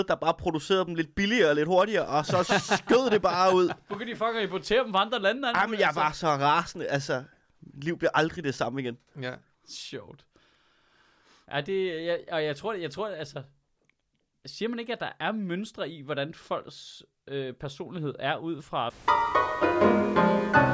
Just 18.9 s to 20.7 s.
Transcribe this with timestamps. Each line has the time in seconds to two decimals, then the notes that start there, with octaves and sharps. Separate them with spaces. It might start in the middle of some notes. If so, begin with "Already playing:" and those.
19.08 A#5 B5 D6 D#6 F6
19.35 B4 D#5 C#6
19.61 D#4 F4 B4
19.81 G#3 A#3 B3 F4
20.16 F3 G3 G#3
20.54 C2 C#4 A5 D#6 F#6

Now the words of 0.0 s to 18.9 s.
der bare producerede dem lidt billigere og lidt hurtigere, og så skød det bare ud. Nu kan de fucking importere dem fra andre lande. Jamen, jeg altså. var så rasende, altså, liv bliver aldrig det samme igen. Ja. Sjovt. Ja, det, jeg, og jeg tror, jeg tror, altså, siger man ikke, at der er mønstre i, hvordan folks øh, personlighed er ud fra,